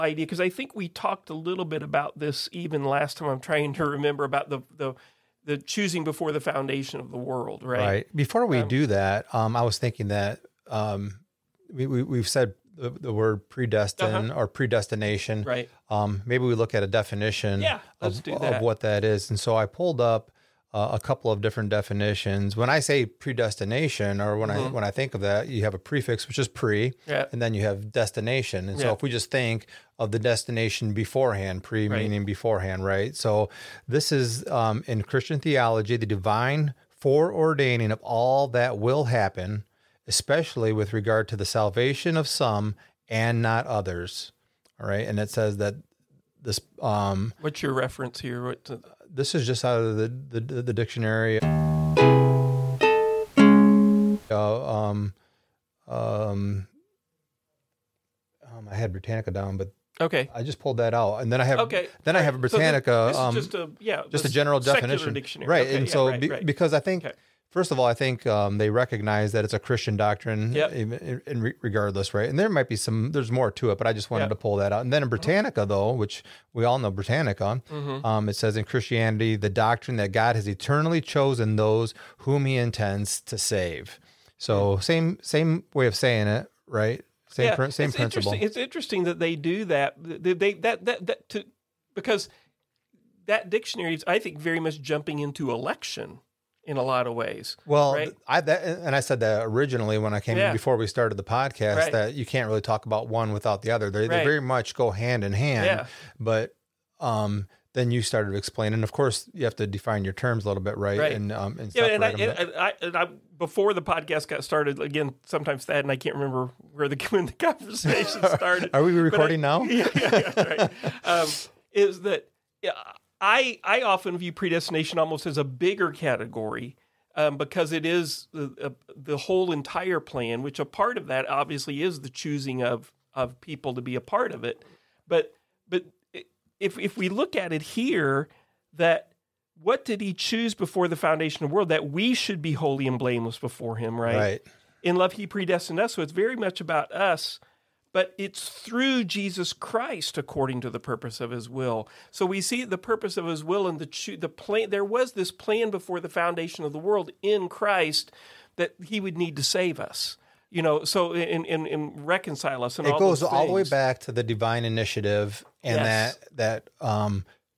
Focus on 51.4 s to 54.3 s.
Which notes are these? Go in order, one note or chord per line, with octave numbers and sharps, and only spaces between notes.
D#2
C3 E4 G#4 B4
A4 D#5
G#3 C#4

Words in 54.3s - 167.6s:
Uh, um, um, um, I had Britannica down, but Okay. I just pulled that out, and then I have okay. Then I have a Britannica. So this, this um, just a yeah, just a general definition, dictionary. right? Okay, and yeah, so right, be, right. because I think okay. First of all, I think um, they recognize that it's a Christian doctrine, yep. in, in re- regardless, right? And there might be some, there's more to it, but I just wanted yep. to pull that out. And then in Britannica, though, which we all know Britannica, mm-hmm. um, it says in Christianity, the doctrine that God has eternally chosen those whom He intends to save. So mm-hmm. same same way of saying it, right? Same yeah, pr- same it's principle. Interesting. It's interesting that they do that. They, they that, that that to because that dictionary is, I think, very much jumping into election in a lot of ways. Well, right? I that, and I said that originally when I came yeah. in before we started the podcast right. that you can't really talk about one without the other. They, right. they very much go hand in hand. Yeah. But um, then you started explaining. And of course, you have to define your terms a little bit, right? right. And um, and yeah, and I, and I, and I, before the podcast got started, again, sometimes that, and I can't remember where the when the conversation started. Are we recording I, now? Yeah, yeah, yeah right. um, is that yeah, I I often view predestination almost as a bigger category um, because it is the, uh, the whole entire plan. Which a part of that obviously is the choosing of of people to be a part of it. But but if if we look at it here, that what did he choose before the foundation of the world? That we should be holy and blameless before him, right? Right. In love, he predestined us. So it's very much about us but it's through Jesus Christ according to the purpose of his will. So we see the purpose of his will and the the plan there was this plan before the foundation of the world in Christ that he would need to save us. You know, so in in, in reconcile us and it all goes all the way back to the divine initiative and yes. that that um